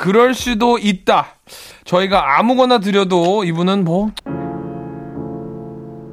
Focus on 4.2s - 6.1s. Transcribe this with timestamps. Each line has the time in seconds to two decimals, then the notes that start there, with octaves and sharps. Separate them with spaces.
4.26 E2 C#3 F3 A3 C#4
5.14 E2 C#3 F3 A3 C#4